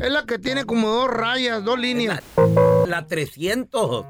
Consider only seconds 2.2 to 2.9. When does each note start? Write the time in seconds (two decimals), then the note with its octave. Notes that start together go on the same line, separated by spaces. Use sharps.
2.38 E3 A#4 C5
2.41 A2
2.57 B4 C#5